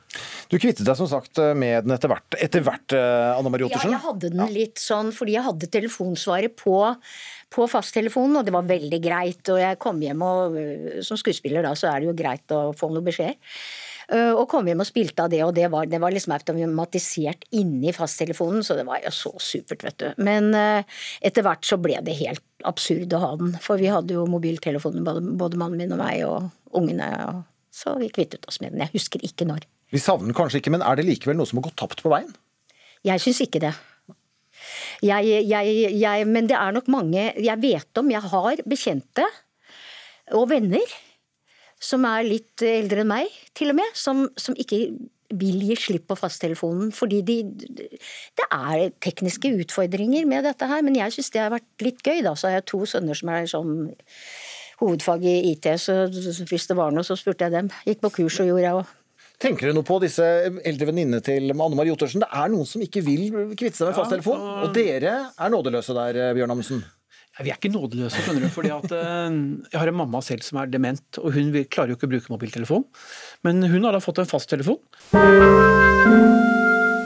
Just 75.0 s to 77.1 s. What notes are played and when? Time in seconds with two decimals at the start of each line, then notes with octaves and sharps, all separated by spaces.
75.14 G3 G4 G#4 D#5 A#5
75.39 C#2 A4 C5 E6
76.05 A3 B3 F5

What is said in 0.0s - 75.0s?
Du kvittet deg som sagt med den etter hvert, etter hvert eh, Anne Marie Ja, jeg hadde den litt sånn fordi jeg hadde telefonsvaret på, på fasttelefonen, og det var veldig greit. Og jeg kom hjem og Som skuespiller da, så er det jo greit å få noen beskjeder. Øh, Og kom hjem og spilte av det, og det var, det var liksom automatisert inni fasttelefonen, så det var jo så supert, vet du. Men øh, etter hvert så ble det helt absurd å ha den, for vi hadde jo mobiltelefoner, både, både mannen min og meg og ungene, og så vi kvittet oss med den. Jeg husker ikke når. Vi savner den kanskje ikke, men er det likevel noe som har gått tapt på veien? Jeg syns ikke det. Jeg, jeg, jeg, men det er nok mange jeg vet om. Jeg har bekjente og venner som er litt eldre enn meg, til og med, som, som ikke vil gi slipp på fasttelefonen. Fordi de, det er tekniske utfordringer med dette her, men jeg syns det har vært litt gøy. da, Så har jeg to sønner som er sånn hovedfag i IT, så hvis det var noe, så spurte jeg dem. Gikk på kurs og gjorde jeg òg. Tenker du noe på disse eldre venninnene til Anne Marie Ottersen? Det er noen som ikke vil kvitte seg med fasttelefon, og dere er nådeløse der, Bjørn Amundsen. Vi er ikke nådeløse, skjønner du. fordi at eh, Jeg har en mamma selv som er dement, og hun klarer jo ikke å bruke mobiltelefon. Men hun har da fått en fasttelefon